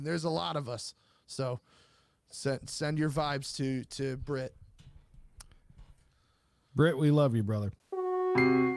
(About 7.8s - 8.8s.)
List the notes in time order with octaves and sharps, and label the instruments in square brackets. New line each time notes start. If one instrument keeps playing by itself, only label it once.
[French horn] F#4
[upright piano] C3 C7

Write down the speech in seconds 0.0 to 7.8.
And there's a lot of us, so send send your vibes to to Britt. Britt, we love you, brother.